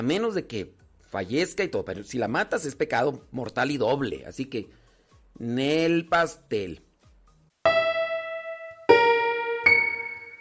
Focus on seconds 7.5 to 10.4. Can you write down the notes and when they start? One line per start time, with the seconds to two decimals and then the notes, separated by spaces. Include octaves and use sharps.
7.65 E5
8.89 A#4
9.66 C#7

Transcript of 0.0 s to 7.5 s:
menos de que fallezca y todo, pero si la matas es pecado mortal y doble, así que en el pastel.